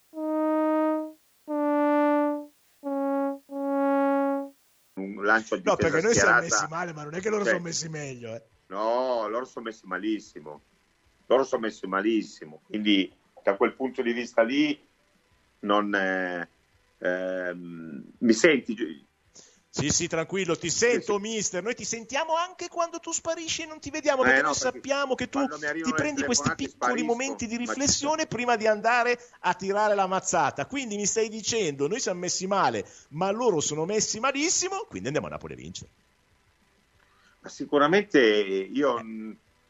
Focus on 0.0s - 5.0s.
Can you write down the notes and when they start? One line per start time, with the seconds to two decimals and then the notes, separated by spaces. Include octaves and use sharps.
0.16 D#4
1.50 D4
2.85 C#4
3.52 C#4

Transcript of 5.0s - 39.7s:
un lancio di No, perché noi siamo messi male, ma non è che loro cioè, sono messi meglio. Eh. No, loro sono messi malissimo. Loro sono messi malissimo. Quindi da quel punto di vista lì non... Eh, ehm, mi senti sì, sì, tranquillo, ti sento, sì, sì. mister. Noi ti sentiamo anche quando tu sparisci e non ti vediamo, perché eh, no, noi perché sappiamo che tu ti prendi questi piccoli sparisco, momenti di riflessione prima di andare a tirare la mazzata. Quindi mi stai dicendo, noi siamo messi male, ma loro sono messi malissimo, quindi andiamo a Napoli a vincere. Ma sicuramente io eh.